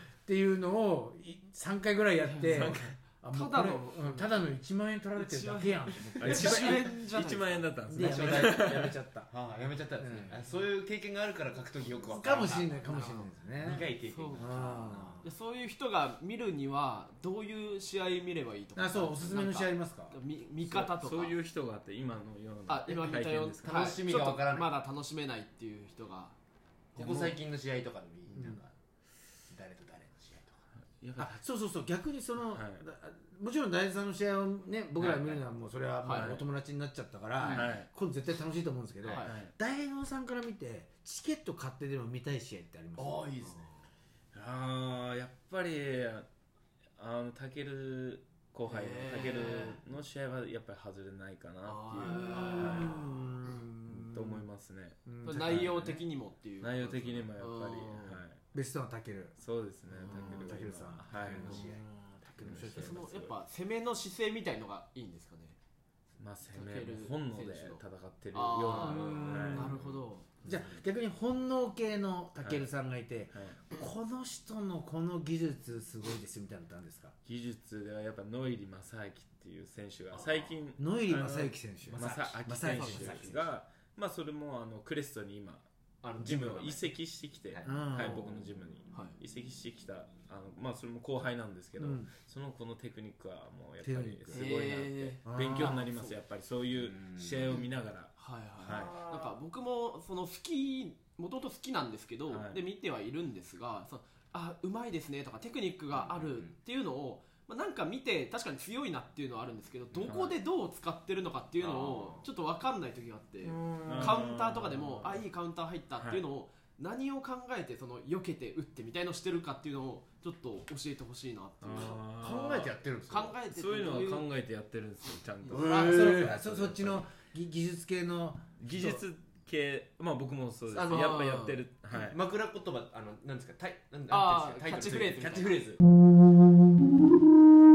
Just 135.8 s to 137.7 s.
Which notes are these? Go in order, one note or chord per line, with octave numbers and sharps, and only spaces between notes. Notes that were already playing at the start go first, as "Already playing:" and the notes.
Already playing: F3
C#4
C#4
D#4
F4
D#4